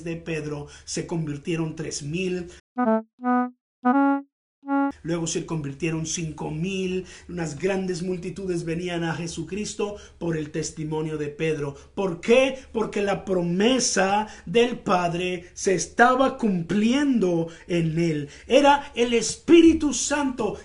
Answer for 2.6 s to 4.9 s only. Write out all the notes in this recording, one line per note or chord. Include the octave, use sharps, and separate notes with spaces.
B3
A3
B3
B3
C#4
C#4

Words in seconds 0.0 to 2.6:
de Pedro se convirtieron tres mil,